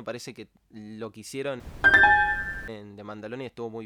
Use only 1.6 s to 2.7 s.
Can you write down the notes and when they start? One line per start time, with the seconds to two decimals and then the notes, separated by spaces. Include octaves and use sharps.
1.84 G6
1.94 A6
2.03 G#5